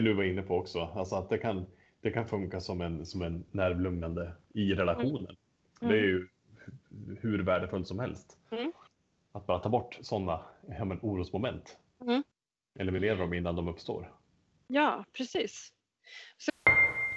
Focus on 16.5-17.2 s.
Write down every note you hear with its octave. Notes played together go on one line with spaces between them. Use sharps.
C7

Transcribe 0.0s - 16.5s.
nu var inne på också, alltså att det kan, det kan funka som en, som en nervlugnande i relationen. Mm. Det är ju hur värdefullt som helst. Mm. Att bara ta bort sådana ja, men, orosmoment. Mm. Eliminera dem innan de uppstår. Ja, precis. Så